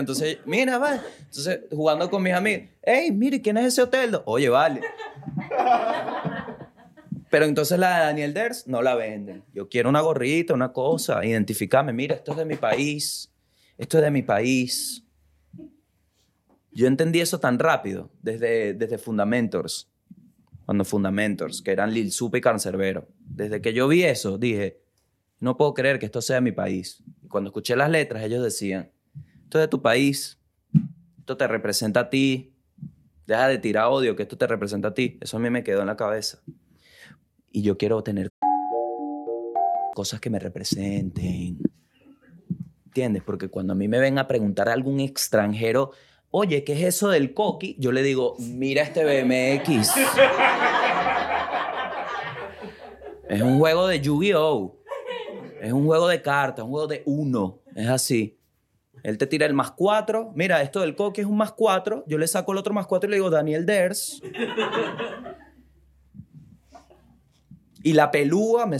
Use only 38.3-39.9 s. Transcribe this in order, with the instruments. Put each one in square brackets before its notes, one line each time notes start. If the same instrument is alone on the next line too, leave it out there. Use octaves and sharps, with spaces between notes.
[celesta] D4 F#5 G#5
F4 A#4 D5
D4
F4 A#4 D5
G4 F5 G5
G5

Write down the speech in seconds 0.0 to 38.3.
Entonces, mira, vale. Entonces, jugando con mis amigos, hey, mire, ¿quién es ese Oteldo? Oye, vale. Pero entonces la de Daniel Ders no la venden. Yo quiero una gorrita, una cosa, identificarme. Mira, esto es de mi país. Esto es de mi país. Yo entendí eso tan rápido desde, desde Fundamentors, cuando Fundamentors, que eran Lil Supe y Cancerbero. Desde que yo vi eso, dije, no puedo creer que esto sea mi país. Cuando escuché las letras, ellos decían, esto es de tu país, esto te representa a ti, deja de tirar odio, que esto te representa a ti. Eso a mí me quedó en la cabeza. Y yo quiero tener